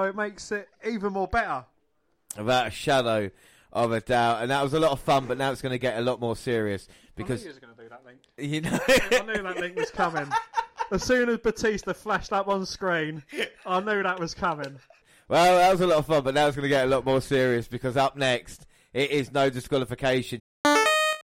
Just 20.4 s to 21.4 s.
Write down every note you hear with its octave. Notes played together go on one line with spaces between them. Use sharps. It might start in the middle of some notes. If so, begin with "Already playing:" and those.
D4
A4
D#5